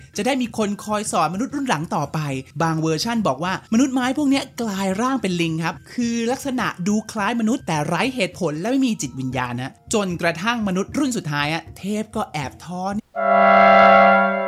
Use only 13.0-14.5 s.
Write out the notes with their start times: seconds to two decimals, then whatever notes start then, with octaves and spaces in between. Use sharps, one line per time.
13.16 G3 C#5 E5 F5